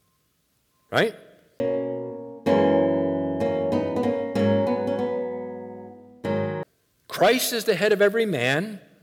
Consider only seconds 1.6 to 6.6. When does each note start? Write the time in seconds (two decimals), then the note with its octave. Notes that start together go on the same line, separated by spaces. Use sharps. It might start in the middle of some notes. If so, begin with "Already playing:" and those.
Already playing: B2 A#3 C#4
2.46 F#2 E3 G#3 A#3 C#4
3.40 A#3 C#4
3.72 B3 D#4
3.96 B3
4.03 A#3 C#4
4.35 G#2 F#3 A#3 C#4
4.67 B3
4.87 C#4
4.99 B3
6.24 G#2 D#3 F#3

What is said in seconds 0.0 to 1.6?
Right?